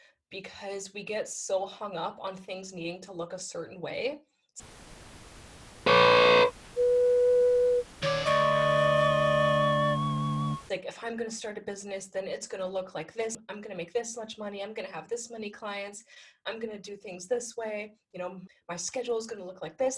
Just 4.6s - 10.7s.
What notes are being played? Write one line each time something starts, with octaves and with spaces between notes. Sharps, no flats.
B4 C#5
B4
D#3 C#5 D5
D2 D5 D#5 C#6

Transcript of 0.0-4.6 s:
because we get so hung up on things needing to look a certain way it's